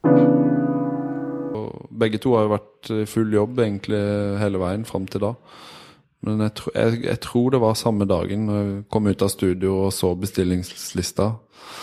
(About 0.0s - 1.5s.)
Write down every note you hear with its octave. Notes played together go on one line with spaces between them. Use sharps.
C#3 E3 B3 D4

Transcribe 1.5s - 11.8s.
Begge to har jo vært i full jobb egentlig hele veien fram til da. Men jeg, tro, jeg, jeg tror det var samme dagen når jeg kom ut av studio og så bestillingslista.